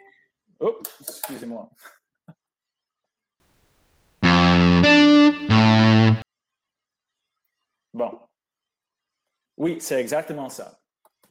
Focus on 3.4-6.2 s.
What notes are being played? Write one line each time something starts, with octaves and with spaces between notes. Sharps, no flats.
F2
D4
A2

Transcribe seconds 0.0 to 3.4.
Oh, excusez-moi.